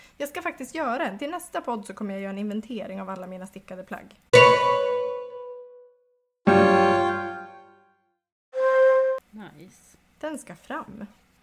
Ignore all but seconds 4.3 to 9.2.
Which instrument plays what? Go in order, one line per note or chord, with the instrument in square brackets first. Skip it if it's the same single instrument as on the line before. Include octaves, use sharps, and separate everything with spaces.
[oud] B4 C#5
[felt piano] G2 F#3 [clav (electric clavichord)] G3 [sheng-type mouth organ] F4 G5 [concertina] C#5
[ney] C5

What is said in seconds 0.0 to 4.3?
Jag ska faktiskt göra en. Till nästa podd så kommer jag göra en inventering av alla mina stickade plagg.